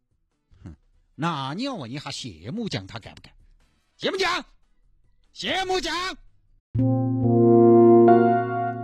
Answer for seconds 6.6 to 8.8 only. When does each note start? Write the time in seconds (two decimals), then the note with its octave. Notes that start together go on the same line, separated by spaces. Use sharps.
6.75 A#2 C4
7.23 A#2 A#3 F4
8.08 F#4 F5